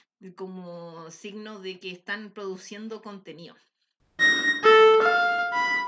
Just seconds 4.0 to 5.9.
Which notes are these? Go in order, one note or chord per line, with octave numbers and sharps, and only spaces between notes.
A#6
A4
F5
B5